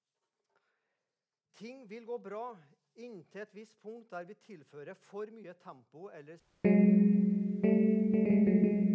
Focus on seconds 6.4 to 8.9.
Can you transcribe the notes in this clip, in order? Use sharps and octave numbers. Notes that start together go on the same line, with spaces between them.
F#3 G#3
G3 A3
G3 A3
G#3
G3 A3
F#3 G#3
F#3 G#3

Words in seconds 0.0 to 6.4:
Ting vil gå bra inntil et visst punkt der vi tilfører for mye tempo eller